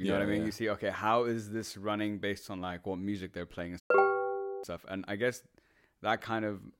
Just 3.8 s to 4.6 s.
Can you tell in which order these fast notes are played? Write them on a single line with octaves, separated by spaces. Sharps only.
B4 G4 G5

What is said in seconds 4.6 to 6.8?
stuff. And I guess that kind of